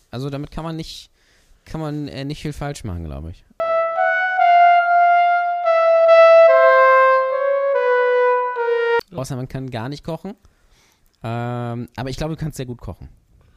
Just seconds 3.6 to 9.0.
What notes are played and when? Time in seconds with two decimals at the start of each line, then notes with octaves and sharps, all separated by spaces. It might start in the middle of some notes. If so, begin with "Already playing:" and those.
Already playing: E5
3.97 F#5
4.39 F5
4.81 F5
5.65 E5
6.07 E5
6.49 C5
7.32 C#5
7.75 B4
8.58 A#4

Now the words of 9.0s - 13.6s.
Außer man kann gar nicht kochen. Ähm, aber ich glaube, du kannst sehr gut kochen.